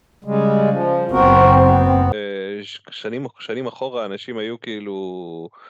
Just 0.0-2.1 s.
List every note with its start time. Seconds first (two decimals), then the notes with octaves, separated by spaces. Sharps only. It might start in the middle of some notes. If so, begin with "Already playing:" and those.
0.24 C#3 G3 G#3
0.70 F3
1.12 F#1 B3 C4 F#4 A#4
1.59 B3